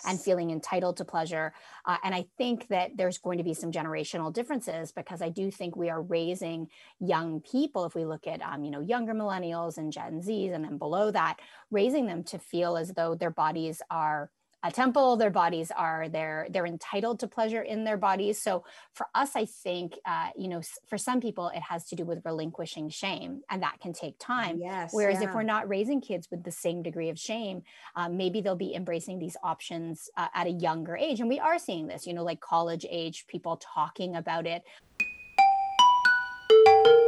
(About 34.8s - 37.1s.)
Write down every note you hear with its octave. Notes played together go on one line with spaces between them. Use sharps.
D#7
G5
B5
F#6
A4
G5
A#4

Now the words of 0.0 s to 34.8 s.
and feeling entitled to pleasure. Uh, and I think that there's going to be some generational differences because I do think we are raising young people. If we look at um, you know younger millennials and Gen Zs, and then below that, raising them to feel as though their bodies are a temple their bodies are they're they're entitled to pleasure in their bodies. So for us i think uh, you know for some people it has to do with relinquishing shame and that can take time. Yes whereas yeah. if we're not raising kids with the same degree of shame um, maybe they'll be embracing these options uh, at a younger age. And we are seeing this you know like college age people talking about it.